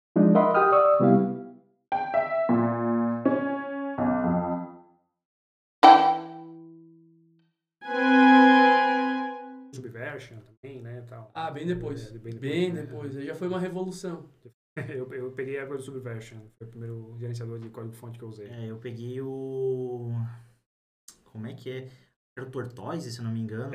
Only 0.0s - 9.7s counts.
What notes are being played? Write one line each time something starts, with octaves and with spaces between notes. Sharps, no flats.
F3 G#3 D4 D#4
A#4 D#5 E5 F#5 B5 C6
G4 F#5 G5 D#6 F6
D5 C#6 D#6 E6
C3 G3 B3 E4 G4 F5
G5
E5
A#2
C#4
B1
F2
E3 E4 G5
C4 B4 G#5